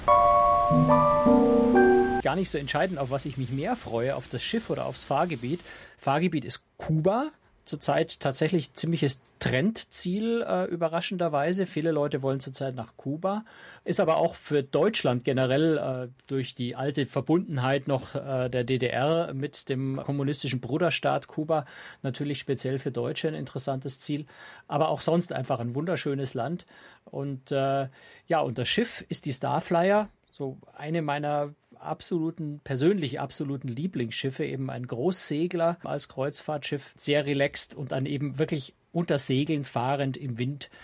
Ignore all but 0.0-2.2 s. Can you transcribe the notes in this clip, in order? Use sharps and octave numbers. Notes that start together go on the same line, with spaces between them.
D5 F5 B5 C#6
D#3 B3
D5 A5 B5 D6
A3 B3 C#4 A#4
F#4 G5 G6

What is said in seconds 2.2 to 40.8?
gar nicht so entscheiden, auf was ich mich mehr freue, auf das Schiff oder aufs Fahrgebiet. Fahrgebiet ist Kuba zurzeit tatsächlich ziemliches Trendziel, äh, überraschenderweise. Viele Leute wollen zurzeit nach Kuba. Ist aber auch für Deutschland generell äh, durch die alte Verbundenheit noch äh, der DDR mit dem kommunistischen Bruderstaat Kuba natürlich speziell für Deutsche ein interessantes Ziel. Aber auch sonst einfach ein wunderschönes Land. Und äh, ja, und das Schiff ist die Starflyer so eine meiner absoluten, persönlich absoluten Lieblingsschiffe, eben ein Großsegler als Kreuzfahrtschiff, sehr relaxed und dann eben wirklich unter Segeln fahrend im Wind